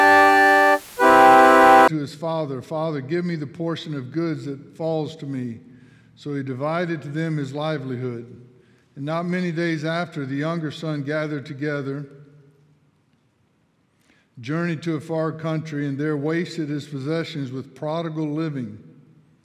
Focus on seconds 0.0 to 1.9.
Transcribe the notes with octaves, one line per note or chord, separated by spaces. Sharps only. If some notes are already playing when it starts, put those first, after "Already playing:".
Already playing: D4 G4 D5 A5
C4 E4 G4 B4